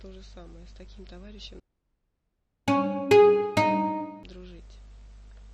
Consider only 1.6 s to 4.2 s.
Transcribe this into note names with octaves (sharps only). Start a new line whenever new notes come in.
C#4
G#4
D#4